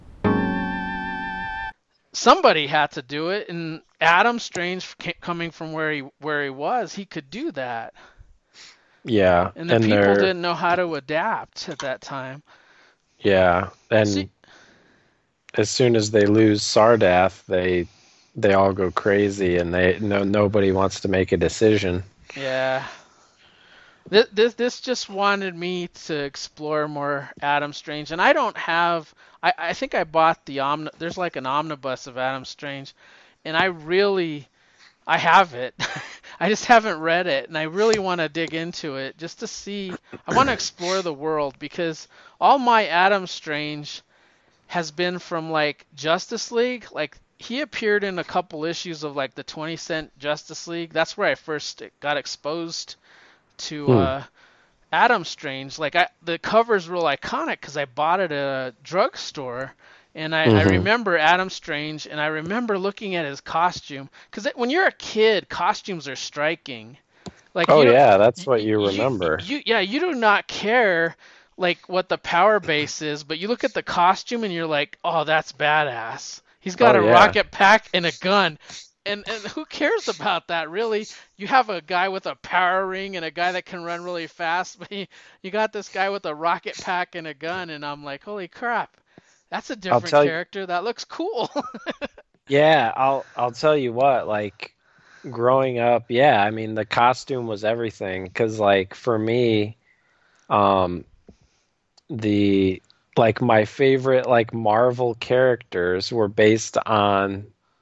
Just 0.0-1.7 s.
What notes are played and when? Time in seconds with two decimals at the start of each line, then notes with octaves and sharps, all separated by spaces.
0.24 G#2 F#3 G#3 A#3 C4 C#4 G5 A5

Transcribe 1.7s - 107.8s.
somebody had to do it. And Adam Strange, coming from where he where he was, he could do that. Yeah. And the and people they're... didn't know how to adapt at that time. Yeah, and See, as soon as they lose Sardath, they they all go crazy, and they no nobody wants to make a decision. Yeah. This, this this just wanted me to explore more Adam Strange, and I don't have. I, I think I bought the omni. There's like an omnibus of Adam Strange, and I really, I have it. I just haven't read it, and I really want to dig into it just to see. I want to explore the world because all my Adam Strange has been from like Justice League. Like he appeared in a couple issues of like the 20 cent Justice League. That's where I first got exposed to hmm. uh, Adam Strange. Like I, the cover's real iconic because I bought it at a drugstore and I, mm-hmm. I, remember Adam Strange, and I remember looking at his costume because when you're a kid, costumes are striking. Like, oh yeah, that's what you, you remember. You, you, yeah, you do not care like what the power base is, but you look at the costume and you're like, oh, that's badass. He's got oh, a yeah. rocket pack and a gun. And, and who cares about that really? You have a guy with a power ring and a guy that can run really fast, but you, you got this guy with a rocket pack and a gun, and I'm like, holy crap! That's a different character. You, that looks cool. yeah, I'll I'll tell you what. Like growing up, yeah, I mean the costume was everything. Because like for me, um, the like my favorite like Marvel characters were based on